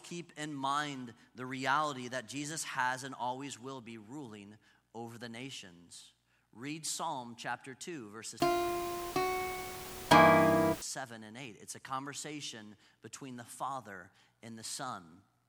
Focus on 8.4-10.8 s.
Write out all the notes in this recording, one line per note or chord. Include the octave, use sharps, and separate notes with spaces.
F4
F#4
G2 E3 A#3 D#4 E4 G#5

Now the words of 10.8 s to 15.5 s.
7 and 8. It's a conversation between the Father and the Son.